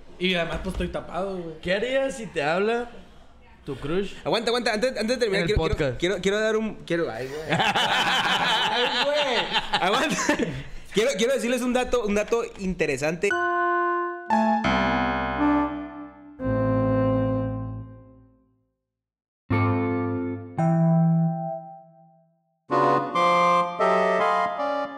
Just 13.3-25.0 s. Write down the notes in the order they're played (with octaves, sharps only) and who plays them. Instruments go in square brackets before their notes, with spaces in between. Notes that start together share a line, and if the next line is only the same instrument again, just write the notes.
[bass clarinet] F4 [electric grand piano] F#6
[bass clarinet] A3 [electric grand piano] G#5 A5
[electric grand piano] C2 [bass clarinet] B3
[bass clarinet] D4
[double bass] A1 C4
[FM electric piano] G#2 D6 [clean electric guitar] C4 F4 A4
[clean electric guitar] E3 [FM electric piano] E5 G5
[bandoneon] C#3 B3 D4 F4 F#4
F3 C6 D6
F#3 G4 A4 D#5 E5
D#5 F5 G#5 B5 C6
C#4 D5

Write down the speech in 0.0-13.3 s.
Y además, pues estoy tapado, güey. ¿Qué harías si te habla tu crush? Aguanta, aguanta. Antes, antes de terminar, quiero, quiero, podcast. quiero, quiero dar un... Quiero... Ay, güey. Ay, güey. Aguanta. Quiero, quiero decirles un dato, un dato interesante.